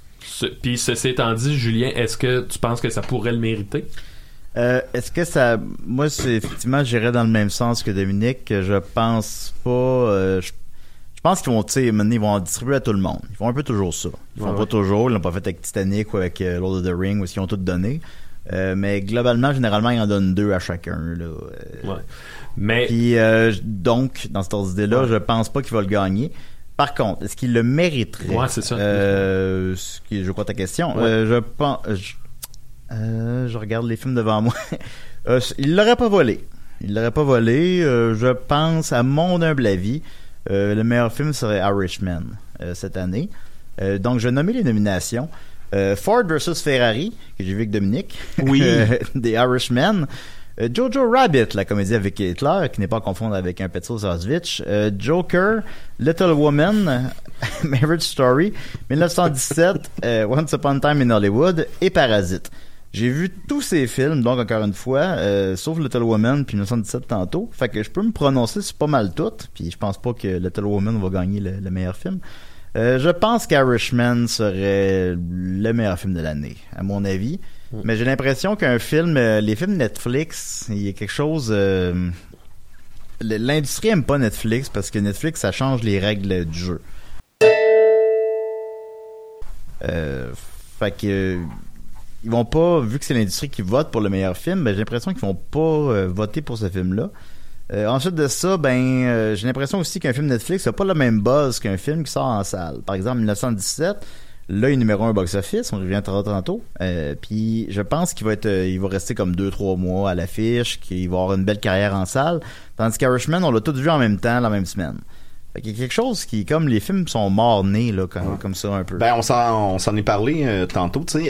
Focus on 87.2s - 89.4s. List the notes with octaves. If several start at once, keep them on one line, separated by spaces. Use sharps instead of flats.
A4 D#5 E5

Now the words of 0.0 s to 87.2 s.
Ce- Puis ceci étant dit, Julien, est-ce que tu penses que ça pourrait le mériter? Euh, Est-ce que ça... Moi, c'est effectivement, j'irais dans le même sens que Dominique. que Je pense pas... euh, je, je pense qu'ils vont, tu sais, maintenant, ils vont en distribuer à tout le monde. Ils font un peu toujours ça. Ils font Ouais, pas ouais. toujours. Ils l'ont pas fait avec Titanic ou avec euh, Lord of the Ring, où ils ont tout donné. Euh, mais globalement, généralement, ils en donnent deux à chacun. Là. Euh, Ouais. Mais Puis euh, donc, dans cette ordre d'idée-là, Ouais. je pense pas qu'il va le gagner. Par contre, est-ce qu'il le mériterait? Ouais, c'est ça. Euh, ce qui est, je crois, ta question. Ouais. Euh, je pense. Je, euh, je regarde les films devant moi. Il l'aurait pas volé. Il l'aurait pas volé. Je pense, à mon humble avis, le meilleur film serait Irishman cette année. Donc, je vais nommer les nominations. Ford versus Ferrari, que j'ai vu avec Dominique. Oui. des Irishman. Euh, Jojo Rabbit, la comédie avec Hitler, qui n'est pas à confondre avec un Petros Auschwitz. Euh, Joker, Little Woman, Marriage Story, 1917, euh, Once Upon a Time in Hollywood et Parasite. J'ai vu tous ces films, donc encore une fois, sauf Little Woman puis 1917 tantôt. Fait que je peux me prononcer sur pas mal toutes, puis je pense pas que Little Woman va gagner le, le meilleur film. Je pense qu'Irishman serait le meilleur film de l'année, à mon avis. Mais j'ai l'impression qu'un film, euh, les films Netflix, il y a quelque chose. euh, L'industrie aime pas Netflix parce que Netflix ça change les règles du jeu.